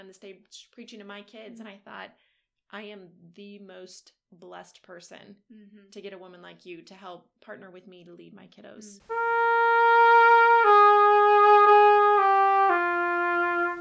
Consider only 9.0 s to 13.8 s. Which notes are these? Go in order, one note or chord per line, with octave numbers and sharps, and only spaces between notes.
A#4
G#4
G#4
G4
F4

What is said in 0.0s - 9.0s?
on the stage preaching to my kids, and I thought, I am the most blessed person Mm-hmm. to get a woman like you to help partner with me to lead my kiddos.